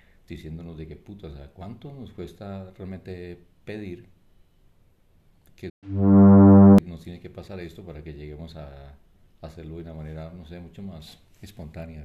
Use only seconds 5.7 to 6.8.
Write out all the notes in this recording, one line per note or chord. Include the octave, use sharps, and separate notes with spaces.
G2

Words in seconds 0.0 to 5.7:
diciéndonos de qué puto, o sea, ¿cuánto nos cuesta realmente pedir que